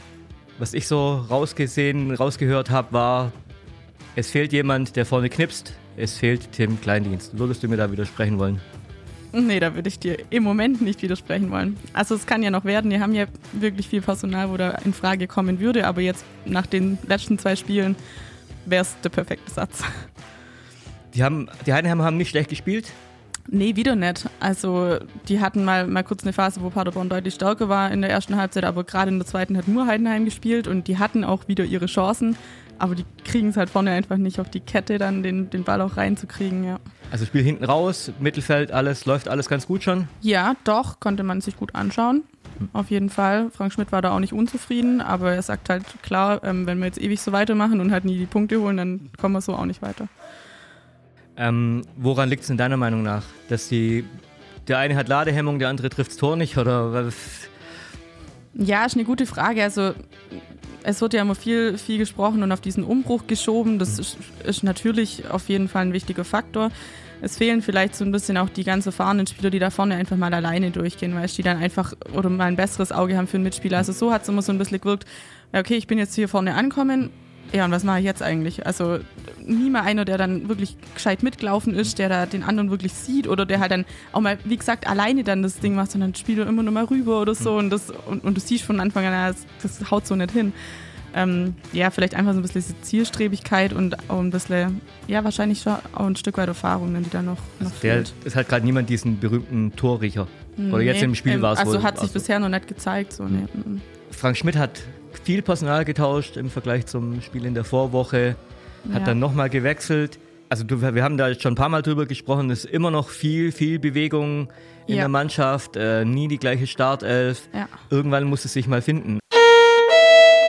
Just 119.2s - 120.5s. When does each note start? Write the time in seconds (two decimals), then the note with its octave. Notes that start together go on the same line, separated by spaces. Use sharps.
119.32 A#4
119.90 E5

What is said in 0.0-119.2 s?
was ich so rausgesehen, rausgehört habe, war, es fehlt jemand, der vorne knipst. Es fehlt Tim Kleindienst. Würdest du mir da widersprechen wollen? Nee, da würde ich dir im Moment nicht widersprechen wollen. Also es kann ja noch werden. Wir haben ja wirklich viel Personal, wo da in Frage kommen würde, aber jetzt nach den letzten zwei Spielen wäre es der perfekte Satz. Die, haben, die Heidenheimer haben nicht schlecht gespielt. Nee, wieder nicht. Also die hatten mal, mal kurz eine Phase, wo Paderborn deutlich stärker war in der ersten Halbzeit, aber gerade in der zweiten hat nur Heidenheim gespielt und die hatten auch wieder ihre Chancen, aber die kriegen es halt vorne einfach nicht auf die Kette, dann den, den Ball auch reinzukriegen, ja. Also Spiel hinten raus, Mittelfeld, alles, läuft alles ganz gut schon? Ja, doch, konnte man sich gut anschauen. Auf jeden Fall. Frank Schmidt war da auch nicht unzufrieden, aber er sagt halt klar, ähm, wenn wir jetzt ewig so weitermachen und halt nie die Punkte holen, dann kommen wir so auch nicht weiter. Ähm, woran liegt es in deiner Meinung nach? Dass die, der eine hat Ladehemmung, der andere trifft das Tor nicht? Oder? Ja, ist eine gute Frage. Also es wird ja immer viel, viel gesprochen und auf diesen Umbruch geschoben. Das ist, ist, natürlich auf jeden Fall ein wichtiger Faktor. Es fehlen vielleicht so ein bisschen auch die ganz erfahrenen Spieler, die da vorne einfach mal alleine durchgehen, weil die dann einfach oder mal ein besseres Auge haben für einen Mitspieler. Also so hat es immer so ein bisschen gewirkt, okay, ich bin jetzt hier vorne ankommen, ja, und was mache ich jetzt eigentlich? Also nie mal einer, der dann wirklich gescheit mitgelaufen ist, der da den anderen wirklich sieht oder der halt dann auch mal, wie gesagt, alleine dann das Ding macht, sondern spielt er immer nur mal rüber oder so und, das, und, und du siehst von Anfang an, das, das haut so nicht hin. Ähm, ja, vielleicht einfach so ein bisschen diese Zielstrebigkeit und auch ein bisschen, ja, wahrscheinlich schon auch ein Stück weit Erfahrung, die da noch, noch also der, Es hat gerade niemand diesen berühmten Torriecher. Oder nee, jetzt im Spiel ähm, war es Also wohl, hat sich also. bisher noch nicht gezeigt. So, nee. Frank Schmidt hat viel Personal getauscht im Vergleich zum Spiel in der Vorwoche, hat ja. dann nochmal gewechselt. Also wir haben da schon ein paar Mal drüber gesprochen, es ist immer noch viel, viel Bewegung in ja. der Mannschaft, äh, nie die gleiche Startelf. Ja. Irgendwann muss es sich mal finden.